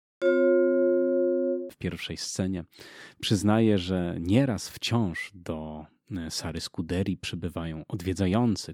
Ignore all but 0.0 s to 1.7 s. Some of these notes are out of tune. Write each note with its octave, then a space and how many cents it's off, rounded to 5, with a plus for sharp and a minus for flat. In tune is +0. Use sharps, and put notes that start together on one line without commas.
C4 -15 F4 +25 C#5 -30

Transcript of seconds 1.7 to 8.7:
w pierwszej scenie, przyznaje, że nieraz wciąż do e, Sary Scuderi przybywają odwiedzający,